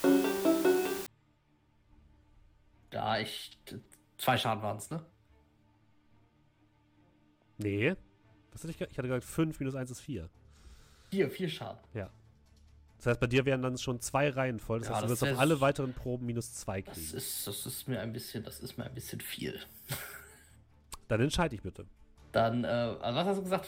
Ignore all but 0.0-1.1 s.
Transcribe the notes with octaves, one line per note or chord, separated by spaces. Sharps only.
G3 C#4 F#4
G4
E4
F#4
G4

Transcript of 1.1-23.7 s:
Da ich. Zwei Schaden waren es, ne? Nee. Was hatte ich, ich hatte gesagt, 5 minus 1 ist 4. Vier, vier Schaden. Ja. Das heißt, bei dir wären dann schon zwei Reihen voll. Das Ja, heißt, du das wirst auf alle weiteren Proben minus 2 Das kriegen. ist, das ist mir ein bisschen, das ist mir ein bisschen viel. Dann entscheide ich bitte. Dann, äh, also was hast du gesagt?